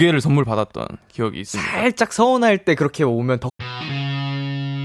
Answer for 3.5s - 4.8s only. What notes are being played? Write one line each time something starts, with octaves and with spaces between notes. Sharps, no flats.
B2
D#3
C#3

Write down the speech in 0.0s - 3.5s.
개를 선물 받았던 기억이 있습니다. 살짝 서운할 때 그렇게 오면 더